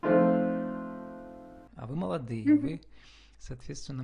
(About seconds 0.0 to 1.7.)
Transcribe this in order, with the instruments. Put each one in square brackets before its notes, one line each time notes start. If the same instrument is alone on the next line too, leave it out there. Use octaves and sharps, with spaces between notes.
[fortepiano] F3 A3 C4 D4 D#4 F4